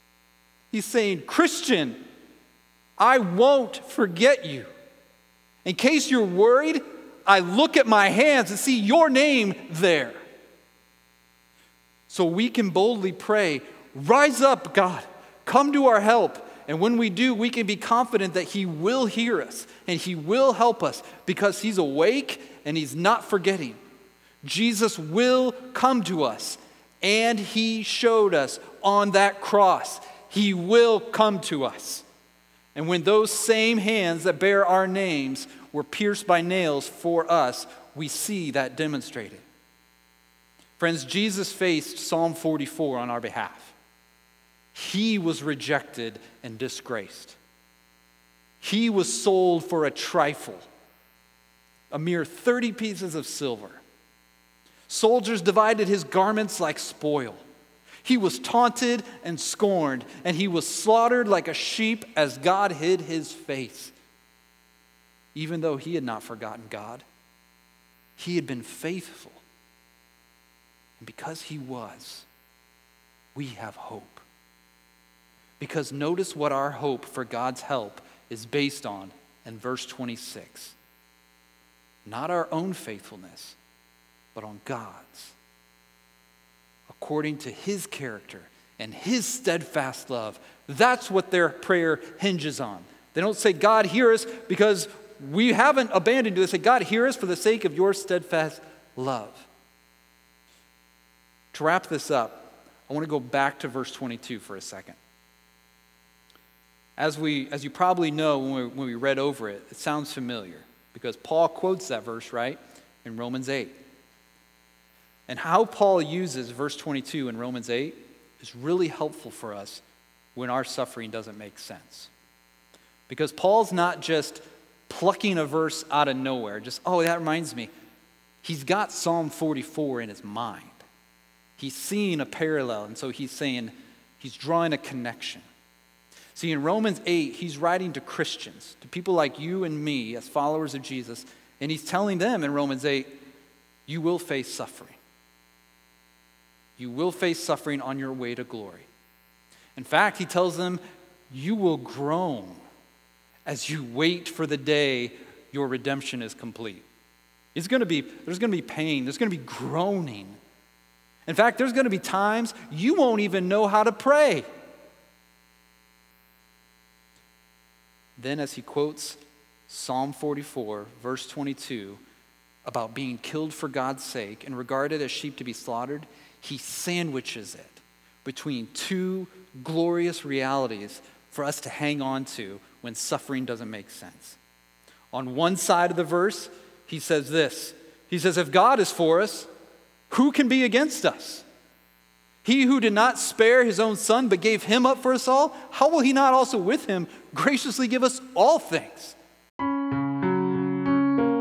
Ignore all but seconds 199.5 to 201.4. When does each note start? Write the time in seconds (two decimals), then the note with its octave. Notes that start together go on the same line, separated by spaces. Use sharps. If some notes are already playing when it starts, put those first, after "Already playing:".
199.59 C#4 B5
199.92 C#3
200.23 F#3
200.54 C#3
200.86 C#4
201.18 A#3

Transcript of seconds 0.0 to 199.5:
He's saying, Christian, I won't forget you. In case you're worried, I look at my hands and see your name there. So we can boldly pray, Rise up, God, come to our help. And when we do, we can be confident that He will hear us and He will help us because He's awake and He's not forgetting. Jesus will come to us, and He showed us on that cross. He will come to us. And when those same hands that bear our names were pierced by nails for us, we see that demonstrated. Friends, Jesus faced Psalm 44 on our behalf. He was rejected and disgraced. He was sold for a trifle, a mere 30 pieces of silver. Soldiers divided his garments like spoil. He was taunted and scorned, and he was slaughtered like a sheep as God hid his face. Even though he had not forgotten God, he had been faithful. And because he was, we have hope. Because notice what our hope for God's help is based on in verse 26 not our own faithfulness, but on God's. According to his character and his steadfast love. That's what their prayer hinges on. They don't say, God, hear us because we haven't abandoned you. They say, God, hear us for the sake of your steadfast love. To wrap this up, I want to go back to verse 22 for a second. As, we, as you probably know when we, when we read over it, it sounds familiar because Paul quotes that verse, right, in Romans 8. And how Paul uses verse 22 in Romans 8 is really helpful for us when our suffering doesn't make sense. Because Paul's not just plucking a verse out of nowhere, just, oh, that reminds me. He's got Psalm 44 in his mind. He's seeing a parallel, and so he's saying, he's drawing a connection. See, in Romans 8, he's writing to Christians, to people like you and me as followers of Jesus, and he's telling them in Romans 8, you will face suffering. You will face suffering on your way to glory. In fact, he tells them, you will groan as you wait for the day your redemption is complete. It's going to be, there's going to be pain, there's going to be groaning. In fact, there's going to be times you won't even know how to pray. Then, as he quotes Psalm 44, verse 22, about being killed for God's sake and regarded as sheep to be slaughtered, he sandwiches it between two glorious realities for us to hang on to when suffering doesn't make sense. On one side of the verse, he says this He says, If God is for us, who can be against us? He who did not spare his own son, but gave him up for us all, how will he not also with him graciously give us all things?